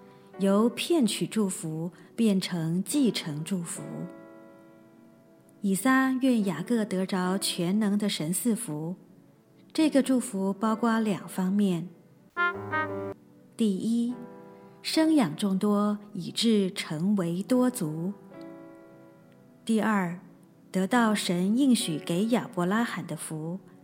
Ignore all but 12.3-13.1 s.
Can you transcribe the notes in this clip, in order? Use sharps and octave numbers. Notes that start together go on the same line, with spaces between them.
G3 F4
G#2
D4 D#4
G3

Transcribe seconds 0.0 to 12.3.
由骗取祝福变成继承祝福。以撒愿雅各得着全能的神赐福，这个祝福包括两方面：